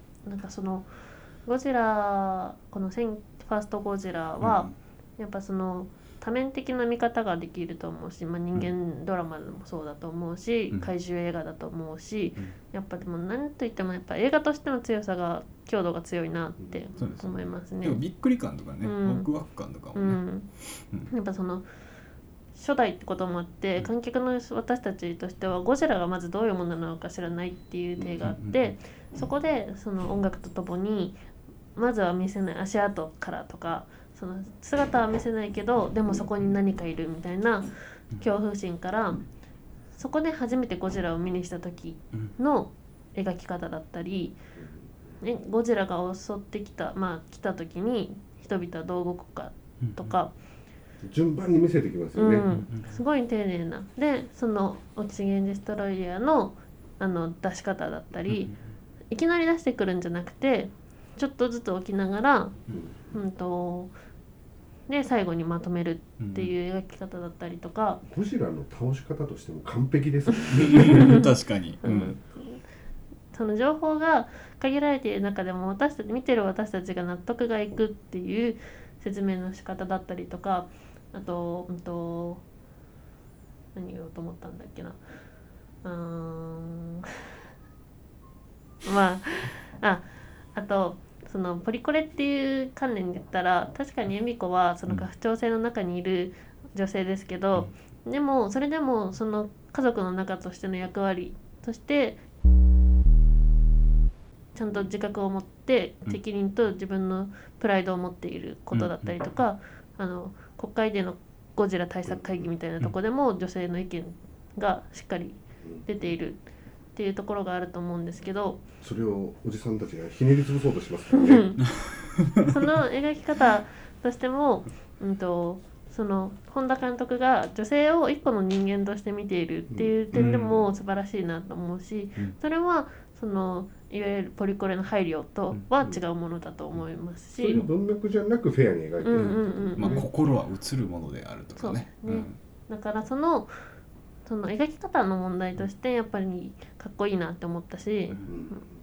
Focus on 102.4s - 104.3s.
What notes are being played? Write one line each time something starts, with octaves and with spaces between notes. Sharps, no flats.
B1
D#1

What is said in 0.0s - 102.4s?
なんかそのゴジラこのファーストゴジラは、やっぱその多面的な見方ができると思うし、まあ、人間ドラマでもそうだと思うし、うん。怪獣映画だと思うし、うん。やっぱでも何といってもやっぱ映画としての強さが強度が強いなって思いますね。びっくり感とかね、うん。ワクワク感とかもね、やっぱその初代ってこともあって観客の私たちとしてはゴジラがまずどういうものなのか知らないっていう点があって、そこでその音楽とともにまずは見せない足跡からとかその姿は見せないけどでもそこに何かいるみたいな恐怖心からそこで初めてゴジラを見にした時うんの描き方だったり、ね、ゴジラが襲ってきたまあ来た時に人々はどう動くかとか、順番に見せてきますよね、うん、すごい丁寧な。でそのオキシゲンデストロイヤーのあの出し方だったり、いきなり出してくるんじゃなくてちょっとずつ置きながら、うんとで最後にまとめるっていう描き方だったりとか、ゴジラの倒し方としても完璧ですよね確かに、ううんん。その情報が限られている中でも私たち見てる私たちが納得がいくっていう説明の仕方だったりとかあと,、うん、と何言おうと思ったんだっけな。うーん。まあああとそのポリコレっていう観念で言ったら確かに恵美子はその家父長制の中にいる女性ですけど、でもそれでもその家族の中としての役割として